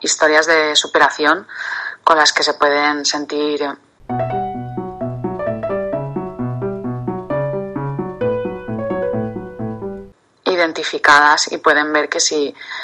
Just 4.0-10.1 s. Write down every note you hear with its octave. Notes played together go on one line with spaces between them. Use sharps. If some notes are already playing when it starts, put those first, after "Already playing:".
B2 F#5
E5
G3 F#5
B2
F#3
B2 E5
F#3
D5
A2 E5
E5
G3 D5
C#3 E5
F#3
B2
G3
B2
F#3
C#3 D5
G3
C#3
F#3
A2 B4
F#3
A2
C#5
F#3 C#5
B4
A2
F#3
A2
G3